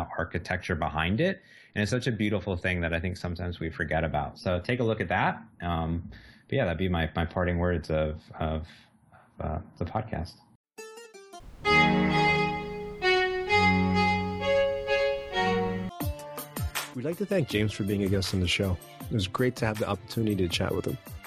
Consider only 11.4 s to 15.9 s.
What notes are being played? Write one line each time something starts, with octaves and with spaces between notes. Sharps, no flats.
D#2 D#3 F#3 G#4
G#4
F#4
F#2 F#3 G#4
G#4
G#4 C#5
G#4 C#5
G#2 F#3 F#4 A#4